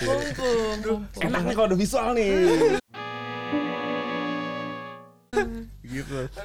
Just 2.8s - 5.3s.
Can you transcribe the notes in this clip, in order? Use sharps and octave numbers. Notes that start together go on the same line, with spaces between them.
A#2 F3 B3 G#4 D5
D4 C#5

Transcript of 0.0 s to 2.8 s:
Mumpung. Enak nih kalau ada visual nih.